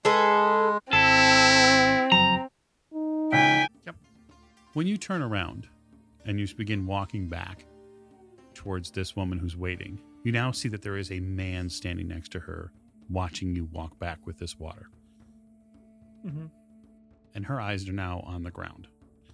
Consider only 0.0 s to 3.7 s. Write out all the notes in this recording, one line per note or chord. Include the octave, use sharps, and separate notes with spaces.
G#3 G#4 A4 B4
G#1 C4 E4 A4
F#1 F2 F#3 A#5
D#4
C#2 G5 G#5 B6